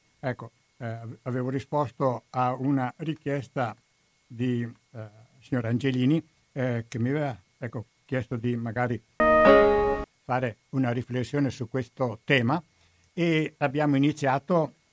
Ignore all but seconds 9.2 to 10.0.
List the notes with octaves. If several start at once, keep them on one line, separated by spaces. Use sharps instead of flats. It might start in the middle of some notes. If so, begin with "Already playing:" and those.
Already playing: A#3 D#4 D#5
G#3 C#4 G#4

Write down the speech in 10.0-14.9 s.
fare una riflessione su questo tema e abbiamo iniziato